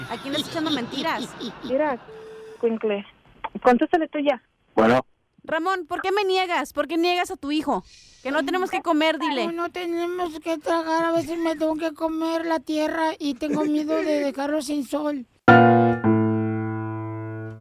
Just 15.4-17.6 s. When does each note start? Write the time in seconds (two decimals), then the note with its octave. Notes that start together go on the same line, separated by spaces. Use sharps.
15.48 A#2 F4 B4 F#5 F6 A6
16.04 A2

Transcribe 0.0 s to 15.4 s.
¿A quién le está echando mentiras? Mira, Quinkle, contéstale tú ya. Bueno, Ramón, ¿por qué me niegas? ¿Por qué niegas a tu hijo? Que no tenemos que comer, dile. No tenemos que tragar. A veces me tengo que comer la tierra y tengo miedo de dejarlo sin sol.